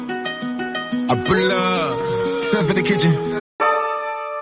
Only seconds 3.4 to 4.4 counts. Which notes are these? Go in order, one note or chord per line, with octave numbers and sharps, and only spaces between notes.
A4 D5 A5 D#6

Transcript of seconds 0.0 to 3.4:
I pull up. Step in the kitchen.